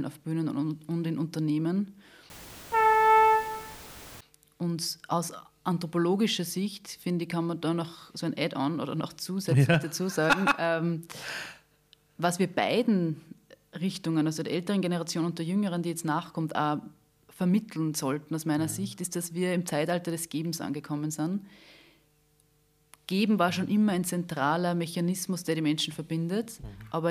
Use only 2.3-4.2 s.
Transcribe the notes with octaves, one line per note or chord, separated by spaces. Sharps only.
A4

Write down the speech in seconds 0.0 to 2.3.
auf Bühnen und, und in Unternehmen.